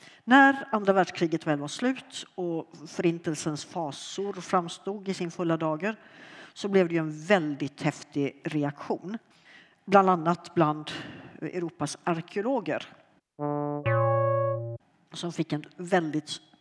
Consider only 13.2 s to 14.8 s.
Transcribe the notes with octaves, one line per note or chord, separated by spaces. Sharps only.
D3
A#2 C#5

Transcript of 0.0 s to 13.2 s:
när andra världskriget väl var slut och förintelsens fasor framstod i sin fulla dager så blev det en väldigt häftig reaktion. Bland annat bland Europas arkeologer